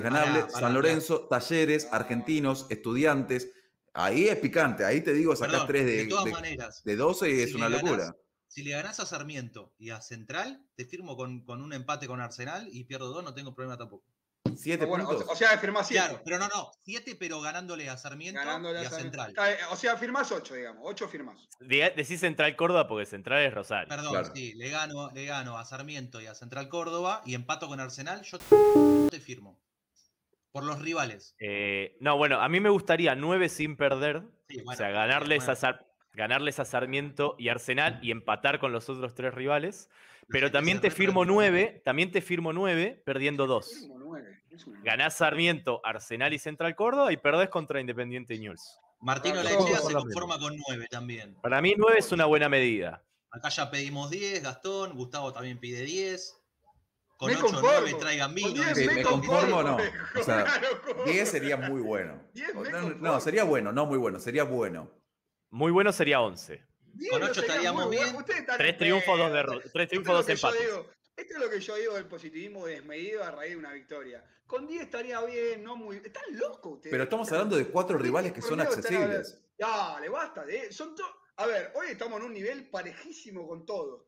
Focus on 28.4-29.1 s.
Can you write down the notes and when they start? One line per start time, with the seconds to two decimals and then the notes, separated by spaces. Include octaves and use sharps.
28.52 G#4
28.75 D4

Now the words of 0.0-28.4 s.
ganable, San Lorenzo, Talleres. Argentinos, Estudiantes. Ahí es picante, ahí te digo, sacar Perdón, 3 de, de todas de- maneras, de 12 y si es una ganás- locura. Si le ganás a Sarmiento y a Central, te firmo con, con un empate con Arsenal y pierdo dos, no tengo problema tampoco. Siete ah, bueno. O, sea, firmás siete. Claro, pero no, no. Siete, pero ganándole a Sarmiento y a, Central. O sea, firmás ocho, digamos. Ocho firmás. Decís Central Córdoba porque Central es Rosario. Perdón, claro. sí. Le gano, le gano a Sarmiento y a Central Córdoba y empato con Arsenal, yo